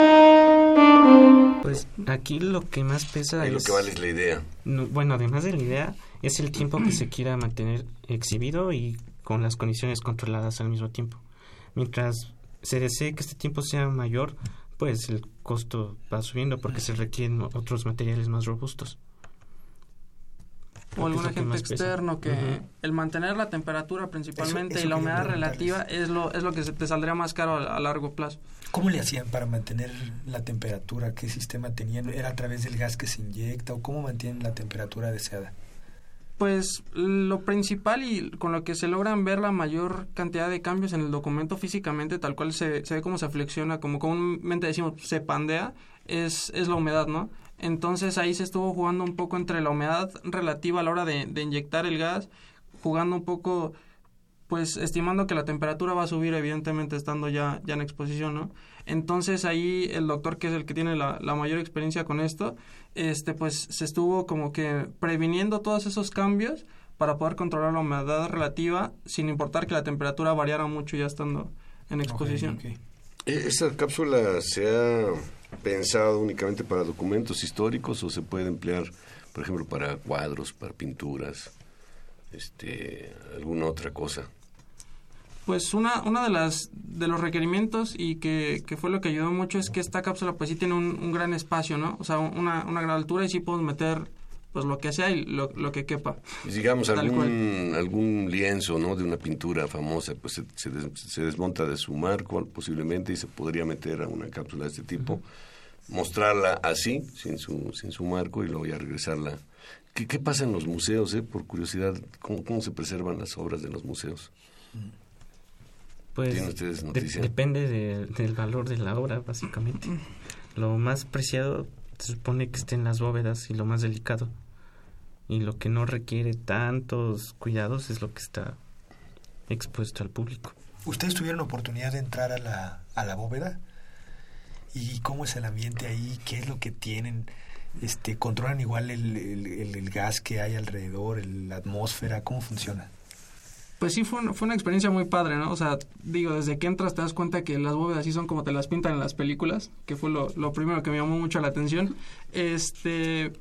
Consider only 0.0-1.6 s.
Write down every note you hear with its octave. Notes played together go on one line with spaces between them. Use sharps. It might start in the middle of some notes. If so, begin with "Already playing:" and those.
Already playing: D#4
D4
C4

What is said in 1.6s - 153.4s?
Pues aquí lo que más pesa Ahí es... lo que vale es la idea. No, bueno, además de la idea, es el tiempo que se quiera mantener exhibido y con las condiciones controladas al mismo tiempo. Mientras se desee que este tiempo sea mayor, pues el costo va subiendo porque se requieren otros materiales más robustos. o algún que que agente externo que el mantener la temperatura principalmente Eso- eso y la humedad relativa es lo es lo que se te saldría más caro a, a largo plazo. ¿Cómo le hacían para mantener la temperatura? ¿Qué sistema tenían? ¿Era a través del gas que se inyecta o cómo mantienen la temperatura deseada? Pues lo principal y con lo que se logran ver la mayor cantidad de cambios en el documento físicamente, tal cual se, se ve cómo se flexiona, como comúnmente decimos, se pandea, es, es la humedad, ¿no? Entonces ahí se estuvo jugando un poco entre la humedad relativa a la hora de, de inyectar el gas, jugando un poco, pues estimando que la temperatura va a subir, evidentemente estando ya, ya en exposición, ¿no? Entonces ahí el doctor, que es el que tiene la, la mayor experiencia con esto, este pues se estuvo como que previniendo todos esos cambios para poder controlar la humedad relativa sin importar que la temperatura variara mucho ya estando en exposición. ¿E- ¿Esa cápsula se ha pensado únicamente para documentos históricos o se puede emplear, por ejemplo, para cuadros, para pinturas, este, alguna otra cosa? Pues una, una de las de los requerimientos y que, que fue lo que ayudó mucho es que esta cápsula pues sí tiene un, un gran espacio, ¿no? O sea, una, una gran altura y sí podemos meter pues lo que sea y lo, lo que quepa. Y digamos, Tal algún, algún lienzo ¿no? de una pintura famosa, pues se, se des- se desmonta de su marco posiblemente y se podría meter a una cápsula de este tipo, mostrarla así, sin su, sin su marco, y luego ya regresarla. ¿Qué, qué pasa en los museos, eh? por curiosidad? ¿Cómo, ¿Cómo se preservan las obras de los museos? Pues ¿Tienen ustedes de- noticia? depende de- del valor de la obra, básicamente. Lo más preciado se supone que esté en las bóvedas y lo más delicado. Y lo que no requiere tantos cuidados es lo que está expuesto al público. ¿Ustedes tuvieron oportunidad de entrar a la, a la bóveda? ¿Y cómo es el ambiente ahí? ¿Qué es lo que tienen? Este, ¿Controlan igual el, el- el- el gas que hay alrededor, el- la atmósfera? ¿Cómo funciona? Pues sí, fue, fue una experiencia muy padre, ¿no? O sea, digo, desde que entras te das cuenta que las bóvedas sí son como te las pintan en las películas, que fue lo, lo primero que me llamó mucho la atención. Este,